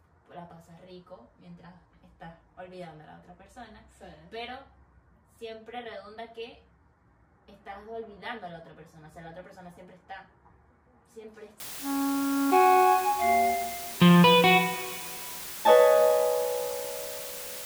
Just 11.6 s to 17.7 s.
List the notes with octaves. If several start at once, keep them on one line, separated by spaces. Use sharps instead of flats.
C#4
F#4 G#5
D#2 F5
F3
B4
F#4
B4 C#5 D#5 G#5 A5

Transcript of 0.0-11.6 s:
Pues la pasas rico mientras estás olvidando a la otra persona. Sí. Pero siempre redunda que estás olvidando a la otra persona. O sea, la otra persona siempre está. Siempre O está.